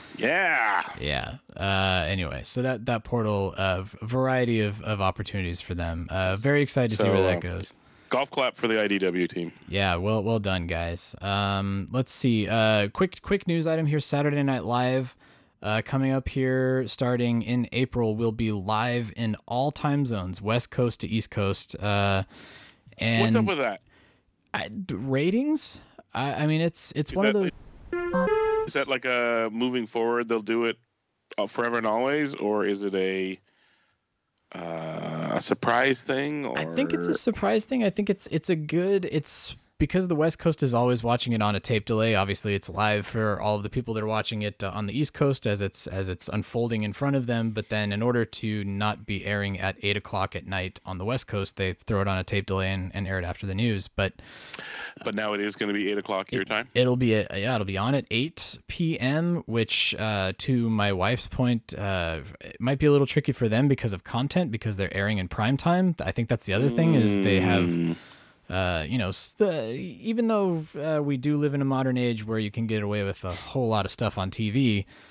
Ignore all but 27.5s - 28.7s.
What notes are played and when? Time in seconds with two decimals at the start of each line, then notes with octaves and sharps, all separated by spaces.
27.93 F4
28.13 F#3 C5
28.27 G#4 A4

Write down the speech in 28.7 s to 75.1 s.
is that like a moving forward? They'll do it uh, forever and always, or is it a uh, a surprise thing? Or I think it's a surprise thing. I think it's it's a good. It's because the West Coast is always watching it on a tape delay. Obviously, it's live for all of the people that are watching it uh, on the East Coast as it's as it's unfolding in front of them. But then, in order to not be airing at eight o'clock at night on the West Coast, they throw it on a tape delay and, and air it after the news. But but now it is going to be eight o'clock your time. It'll be a, yeah, it'll be on at 8 p.m., which uh, to my wife's point, uh, it might be a little tricky for them because of content because they're airing in prime time. I think that's the other thing is they have. Uh, you know, st- even though uh, we do live in a modern age where you can get away with a whole lot of stuff on TV,